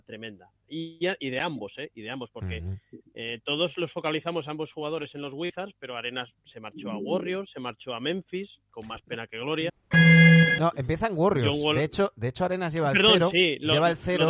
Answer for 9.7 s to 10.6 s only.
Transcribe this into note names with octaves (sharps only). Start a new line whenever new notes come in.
E3 G#6 C7